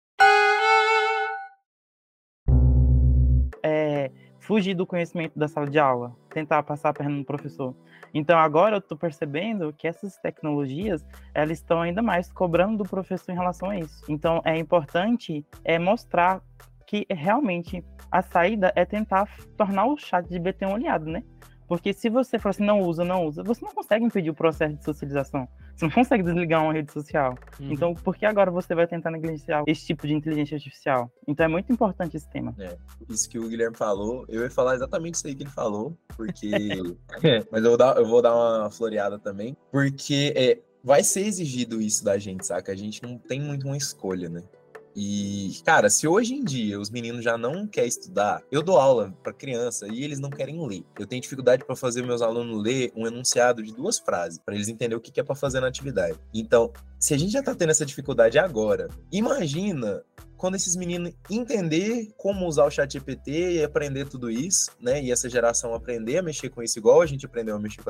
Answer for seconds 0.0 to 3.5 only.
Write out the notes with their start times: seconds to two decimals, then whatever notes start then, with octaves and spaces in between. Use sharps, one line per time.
0.20 G#4 G5 F#6
0.61 A4
2.48 C2 B2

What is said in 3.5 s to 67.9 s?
é, fugir do conhecimento da sala de aula, tentar passar a perna no professor. Então agora eu estou percebendo que essas tecnologias elas estão ainda mais cobrando do professor em relação a isso. Então é importante é mostrar que realmente a saída é tentar tornar o chat de BT um aliado, né? Porque se você for assim, não usa, não usa, você não consegue impedir o processo de socialização. Você não consegue desligar uma rede social. Uhum. Então, por que agora você vai tentar negligenciar esse tipo de inteligência artificial? Então, é muito importante esse tema. É, isso que o Guilherme falou, eu ia falar exatamente isso aí que ele falou, porque. é, mas eu vou, dar, eu vou dar uma floreada também, porque é, vai ser exigido isso da gente, saca? A gente não tem muito uma escolha, né? E, cara, se hoje em dia os meninos já não querem estudar, eu dou aula para criança e eles não querem ler. Eu tenho dificuldade para fazer meus alunos ler um enunciado de duas frases, para eles entenderem o que é para fazer na atividade. Então, se a gente já tá tendo essa dificuldade agora, imagina quando esses meninos entender como usar o chat GPT e aprender tudo isso, né? E essa geração aprender a mexer com isso igual a gente aprendeu a mexer com